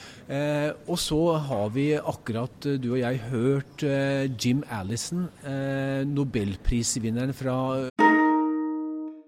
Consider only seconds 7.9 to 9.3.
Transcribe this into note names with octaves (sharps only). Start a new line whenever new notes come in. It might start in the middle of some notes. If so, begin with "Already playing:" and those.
D#4 A#4